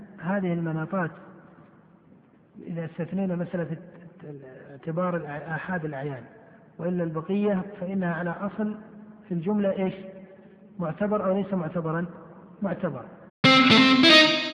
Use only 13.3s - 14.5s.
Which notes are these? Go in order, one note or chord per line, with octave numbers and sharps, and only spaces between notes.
C4
A3
C4
E4
D#4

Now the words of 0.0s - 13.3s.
هذه المناطات إذا استثنينا مسألة اعتبار آحاد الأعيان وإلا البقية فإنها على أصل في الجملة إيش؟ معتبر أو ليس معتبرا؟ معتبر.